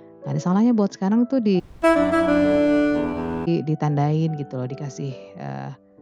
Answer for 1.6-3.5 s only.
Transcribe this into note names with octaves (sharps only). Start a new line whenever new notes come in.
E4
F#2 D4
E4
F#2
D4
D3
D3
E2
E2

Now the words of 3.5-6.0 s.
ditandain gitu loh, dikasih uh,